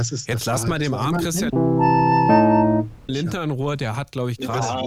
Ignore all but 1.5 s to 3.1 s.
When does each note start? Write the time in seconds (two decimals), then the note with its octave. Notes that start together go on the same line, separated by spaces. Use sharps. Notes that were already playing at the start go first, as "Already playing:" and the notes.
1.53 C3 E3
1.78 A5 A#5
2.29 A2 D#4